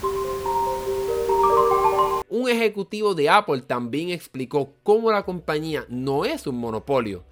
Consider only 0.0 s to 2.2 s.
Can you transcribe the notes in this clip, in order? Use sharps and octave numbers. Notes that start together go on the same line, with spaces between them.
G4 C6
C5
G4 A#5
C5
G4
A#4 D5
G4 A#5
D6
A#4 D5
C6
G4 G5
A5
D5
C6